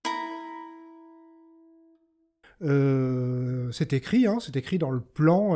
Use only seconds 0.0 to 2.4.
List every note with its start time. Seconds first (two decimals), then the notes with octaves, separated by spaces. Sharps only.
0.05 E4 A#5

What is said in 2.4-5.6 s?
euh, c'est écrit, hein, c'est écrit dans le plan.